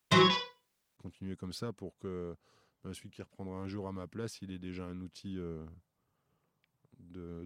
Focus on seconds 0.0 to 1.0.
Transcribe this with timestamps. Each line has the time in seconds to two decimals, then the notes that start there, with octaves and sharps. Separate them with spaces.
0.11 E3 F#3 C5
0.21 C#5
0.30 B4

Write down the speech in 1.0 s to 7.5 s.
continuer comme ça pour que ben, celui qui reprendra un jour à ma place, il est déjà un outil euh, de,